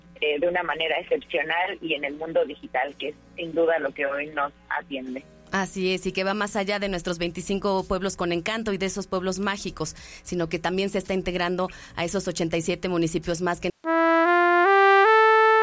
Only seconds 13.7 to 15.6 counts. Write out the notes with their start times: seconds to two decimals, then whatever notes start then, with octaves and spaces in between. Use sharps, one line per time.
13.86 E4
14.25 F4
14.65 G4
15.05 A4